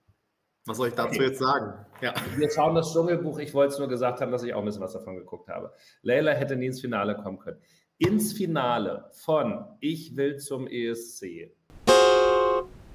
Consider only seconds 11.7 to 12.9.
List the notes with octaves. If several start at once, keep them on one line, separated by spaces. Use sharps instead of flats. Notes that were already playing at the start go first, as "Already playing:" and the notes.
F4 F#4 G#4 C5